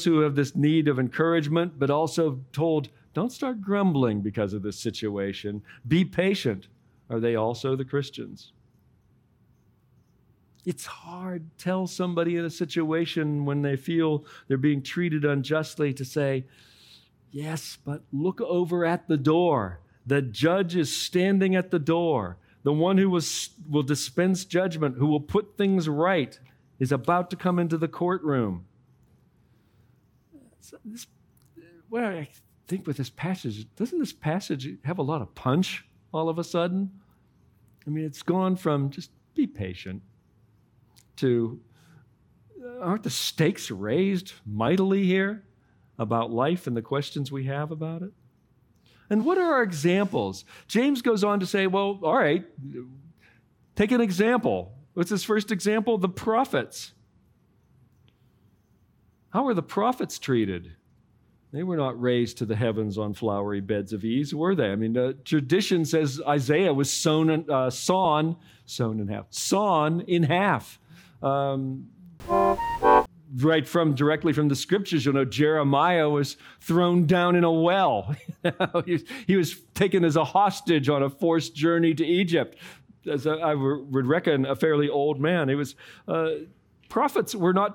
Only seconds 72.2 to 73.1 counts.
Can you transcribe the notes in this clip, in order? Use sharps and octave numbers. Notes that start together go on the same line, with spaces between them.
G3 F4
A#5
B3 D4 F#4 A4 B4 G5